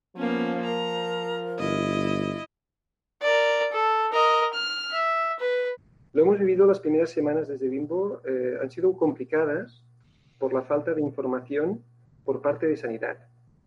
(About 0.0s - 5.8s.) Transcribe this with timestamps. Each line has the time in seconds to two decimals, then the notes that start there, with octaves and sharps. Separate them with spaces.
0.17 F3 A#3 B3 C#4
0.66 A#4 A#5
1.59 G1 E4 D#5
3.22 A#4 D5
3.72 A4
4.12 A#4 D#5
4.54 F6
4.93 E5
5.40 B4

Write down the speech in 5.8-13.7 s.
Lo hemos vivido las primeras semanas desde Bimbo, eh, han sido complicadas por la falta de información por parte de sanidad.